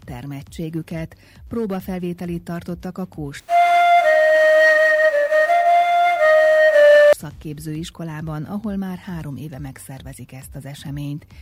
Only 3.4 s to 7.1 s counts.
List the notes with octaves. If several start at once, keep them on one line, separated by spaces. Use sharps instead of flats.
F5
D#5
D5
D#5
F5
F5
D#5
D5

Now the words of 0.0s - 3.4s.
termettségüket. Próbafelvételit tartottak a Kós